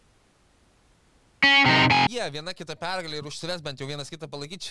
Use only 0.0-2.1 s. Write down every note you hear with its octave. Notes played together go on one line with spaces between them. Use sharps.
C#4
C3 D#4
C3 G#5